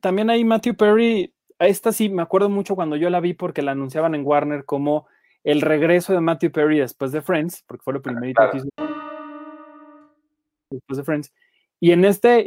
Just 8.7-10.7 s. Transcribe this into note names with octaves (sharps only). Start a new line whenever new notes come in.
D4 D#4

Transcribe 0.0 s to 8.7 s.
también ahí Matthew Perry esta sí me acuerdo mucho cuando yo la vi porque la anunciaban en Warner como el regreso de Matthew Perry después de Friends, porque fue lo primerito que hizo